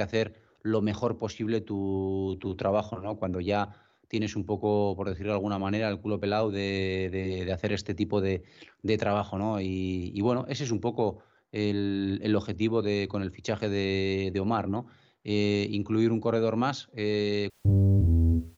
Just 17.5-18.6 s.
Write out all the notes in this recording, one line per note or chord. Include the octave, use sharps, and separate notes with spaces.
G2
E2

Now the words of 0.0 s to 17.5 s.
hacer lo mejor posible tu, trabajo, ¿no? Cuando ya tienes un poco, por decirlo de alguna manera, el culo pelado de, hacer este tipo de, trabajo, ¿no? Y, bueno, ese es un poco el, el objetivo de, con el fichaje de, Omar, ¿no? Eh, incluir un corredor más eh,